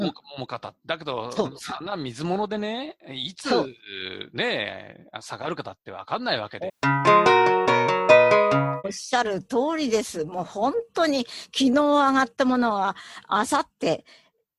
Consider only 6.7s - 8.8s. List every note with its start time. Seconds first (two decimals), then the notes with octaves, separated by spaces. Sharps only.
6.83 C#3
7.05 F3 G#3
7.26 A#2 F#4 A#4
7.46 F#3
7.67 B2 A#4 C#5
7.88 F#3
8.09 A#2 B4 D#5
8.31 G#3
8.51 C#3